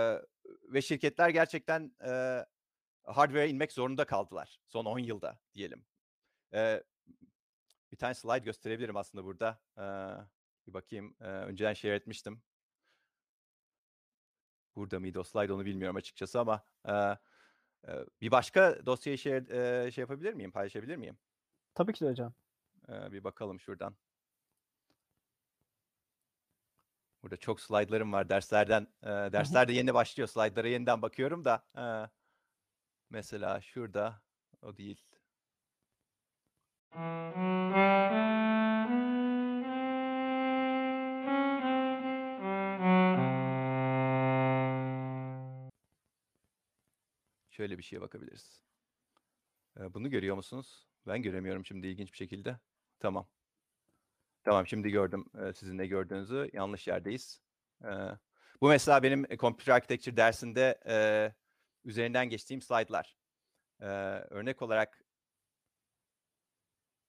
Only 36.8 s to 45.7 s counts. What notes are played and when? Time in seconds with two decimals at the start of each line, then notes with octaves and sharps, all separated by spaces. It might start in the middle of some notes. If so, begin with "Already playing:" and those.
36.95 E3
37.34 F#3
37.73 G3
38.12 A3
38.90 B3
39.68 C4
41.24 C#4
41.62 C4
42.02 C4
42.41 G3
42.80 F#3
43.18 C3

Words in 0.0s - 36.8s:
Ve şirketler gerçekten hardware'e inmek zorunda kaldılar son 10 yılda diyelim. Bir tane slide gösterebilirim aslında burada. Bir bakayım. Önceden share etmiştim. Burada mıydı o slide onu bilmiyorum açıkçası ama e, e, bir başka dosyayı share, e, şey yapabilir miyim? Paylaşabilir miyim? Tabii ki de hocam. E, bir bakalım şuradan. Burada çok slaytlarım var derslerden. E, dersler de yeni başlıyor. Slaytlara yeniden bakıyorum da. E, mesela şurada o değil.